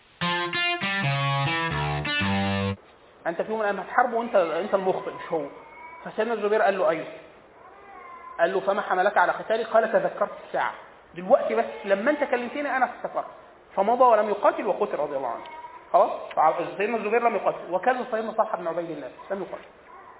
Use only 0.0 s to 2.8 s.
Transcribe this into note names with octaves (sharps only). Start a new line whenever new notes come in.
F3
F4
G3
C#3
E3
D2
D4
G2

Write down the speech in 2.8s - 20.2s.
أنت في يوم من الأيام هتحاربه وانت أنت المخطئ مش هو. فسيدنا الزبير قال له أيوه. قال له فما حملك على قتالي. قال تذكرت الساعة. دلوقتي بس لما أنت كلمتني أنا افتكرت فمضى ولم يقاتل وقتل رضي الله عنه. خلاص؟ سيدنا الزبير لم يقاتل. وكذا سيدنا طلحه بن عبيد الله لم يقاتل.